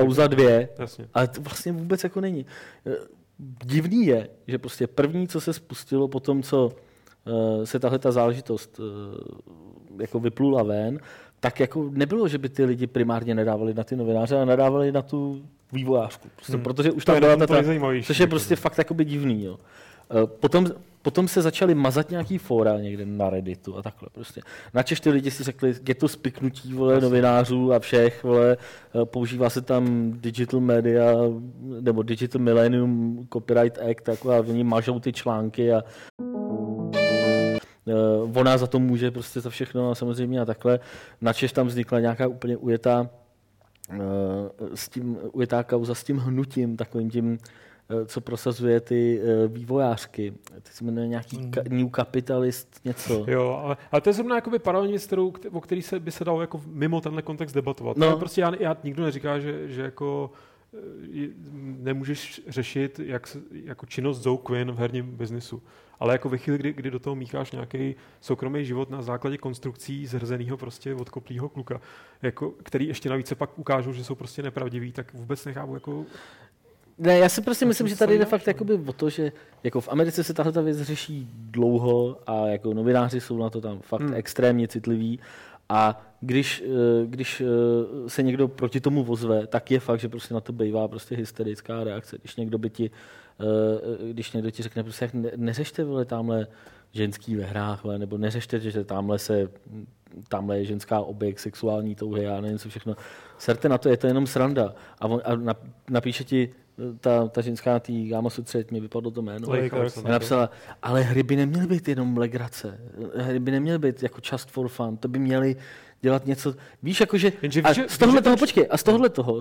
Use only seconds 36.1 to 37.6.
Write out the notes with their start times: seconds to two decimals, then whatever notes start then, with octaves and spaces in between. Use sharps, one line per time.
36.19 B3
36.34 G#3
36.49 A2
36.63 A2
36.78 E3
36.93 G#3 D5
37.08 A2
37.23 A2
37.38 E3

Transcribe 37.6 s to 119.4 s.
uh, ona za to může prostě za všechno a samozřejmě a takhle. Načež tam vznikla nějaká úplně ujetá eh, s tím, ujetá kauza s tím hnutím, takovým tím, co prosazuje ty eh, vývojářky. Ty se jmenuje nějaký ka- New Capitalist něco. Jo, ale, ale to je zrovna jakoby paralelní věc, kterou, kte- o který se by se dalo jako mimo tenhle kontext debatovat. No. Prostě já, já, nikdo neříká, že, že jako eh, nemůžeš řešit jak, jako činnost Zoe Quinn v herním biznisu. Ale jako ve chvíli, kdy, kdy do toho mícháš nějaký soukromý život na základě konstrukcí zhrzeného prostě od koplýho kluka, jako, který ještě navíc se pak ukážou, že jsou prostě nepravdivý, tak vůbec nechápu, jako Ne, já si prostě myslím, jsem že tady jde fakt jakoby o to, že jako v Americe se tahle ta věc řeší dlouho a jako novináři jsou na to tam fakt Hmm. extrémně citliví a když, eh, když eh, se někdo proti tomu vozve, tak je fakt, že prostě na to bývá prostě hysterická reakce. Když někdo by ti, eh, když někdo ti řekne, prostě jak ne, neřešte vole tamhle ženský ve hrách, vole, nebo neřešte, že tamhle se tamhle je ženská objekt sexuální touhy, já nevím co všechno. Serte na to, je to jenom sranda. A, on, a nap, napíše ti ta, ta ženská Gama Sutře, mi vypadlo to jméno. Lake. A napsala, ale hry by neměly být jenom legrace. Hry by neměly být jako just for fun. To by měly dělat něco, víš, jakože, Jenže a víš, z že toho, počkej, a z tohle toho